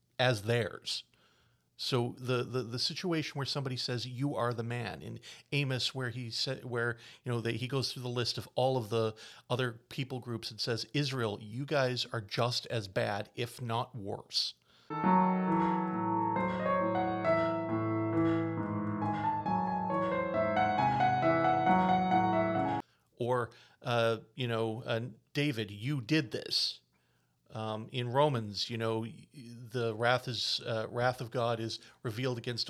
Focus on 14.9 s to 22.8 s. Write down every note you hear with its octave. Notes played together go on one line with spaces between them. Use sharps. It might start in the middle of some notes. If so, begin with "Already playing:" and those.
Already playing: D#3 A4
F#3
E3
A2
F#3 C5
D#5
C#5
A2
F#5
E3 E5
A2
E3
G#2
D#3 G#5
A5
F#3 G#5
G#5
E3 C#5
C5
G#2 E5
F#5
C3 G#5
F#5
E3 E5
F#5
F#3 F#5
F#5
A2 F#5
E5
C#3 F#5
G#5